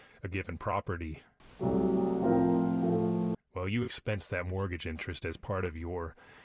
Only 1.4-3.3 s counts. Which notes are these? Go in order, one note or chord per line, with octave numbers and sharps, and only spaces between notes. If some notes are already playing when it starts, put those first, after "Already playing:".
C2 C3 F#3 A3
A2 F3 C4 F4 A#4
A2 F3 A3